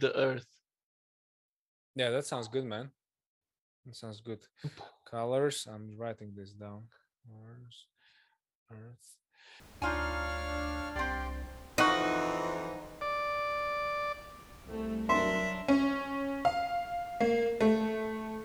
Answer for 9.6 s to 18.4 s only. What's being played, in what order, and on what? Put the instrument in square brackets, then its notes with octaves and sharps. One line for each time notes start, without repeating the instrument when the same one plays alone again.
[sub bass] D2 [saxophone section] D4 [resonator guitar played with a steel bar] D#4 F4 G#5 [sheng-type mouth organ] C#5 F5 F6
[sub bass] C2 [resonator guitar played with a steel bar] C4 D5 [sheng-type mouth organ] G4 G5 C6
[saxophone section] F2 E3 [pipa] F3 F#4 [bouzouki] D#4
[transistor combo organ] D5
[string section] C2 A3
[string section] F#3 D4 A#4 [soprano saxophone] E5 [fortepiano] C6
[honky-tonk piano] C#4
F5
A#3
A3